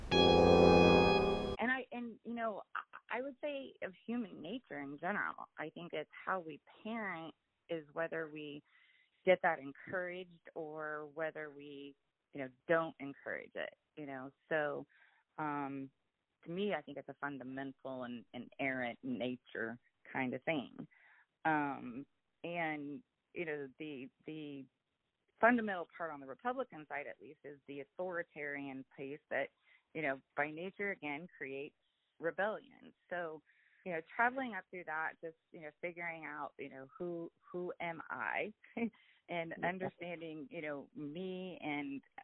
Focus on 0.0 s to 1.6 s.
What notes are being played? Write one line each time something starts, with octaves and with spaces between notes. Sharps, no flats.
G#1 F2 G#2 B3 G4 G#5